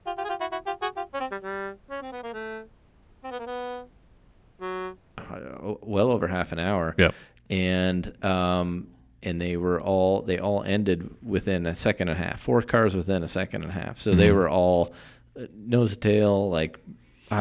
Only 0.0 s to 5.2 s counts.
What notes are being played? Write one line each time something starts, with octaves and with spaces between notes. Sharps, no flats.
F4 G4
F4 G4
G#4
F4 G4
E4 F#4
E4 F#4
F4 G4
F#4 G#4
F4 G4
C#4
C4
G3
G3
C#4
C4
B3
A#3
A3
C4
B3
A#3
B3
F#3